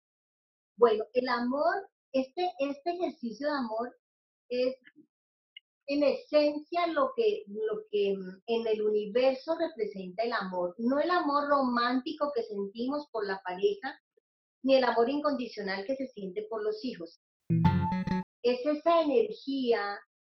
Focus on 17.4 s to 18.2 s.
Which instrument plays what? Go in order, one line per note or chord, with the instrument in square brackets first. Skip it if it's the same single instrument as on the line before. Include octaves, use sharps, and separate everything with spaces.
[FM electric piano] A#2 E3
[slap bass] F#2 C#3 F3 [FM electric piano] A5
[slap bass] F#3
F3 F#3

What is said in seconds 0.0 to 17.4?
Bueno, el amor, este, este ejercicio de amor es en esencia lo que, lo que en el universo representa el amor. No el amor romántico que sentimos por la pareja, ni el amor incondicional que se siente por los hijos.